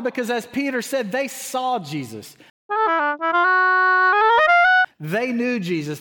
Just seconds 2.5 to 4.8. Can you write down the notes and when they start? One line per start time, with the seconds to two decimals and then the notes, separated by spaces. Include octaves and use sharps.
2.70 G#4
2.76 A4
2.87 E4
2.99 D4
3.21 E4
3.33 F4
3.44 F#4
4.13 G#4
4.21 A4
4.30 A#4
4.39 D#5
4.48 F5
4.64 F#5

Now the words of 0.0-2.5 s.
Because as Peter said, they saw Jesus.